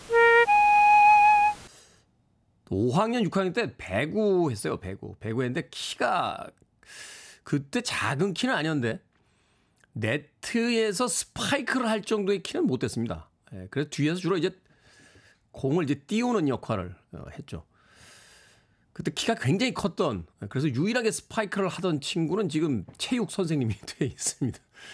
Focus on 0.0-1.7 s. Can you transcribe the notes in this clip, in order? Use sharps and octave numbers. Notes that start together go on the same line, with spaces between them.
A#4
G#5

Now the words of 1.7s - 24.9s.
5학년, 6학년 때 배구 했어요. 배구. 배구 했는데 키가 그때 작은 키는 아니었는데 네트에서 스파이크를 할 정도의 키는 못 됐습니다. 예, 그래서 뒤에서 주로 이제 공을 이제 띄우는 역할을 어, 했죠. 그때 키가 굉장히 컸던 그래서 유일하게 스파이크를 하던 친구는 지금 체육 선생님이 돼 있습니다.